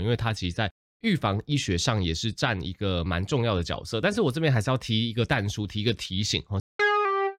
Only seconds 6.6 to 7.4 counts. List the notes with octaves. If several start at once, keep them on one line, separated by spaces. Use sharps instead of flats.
G#4
G4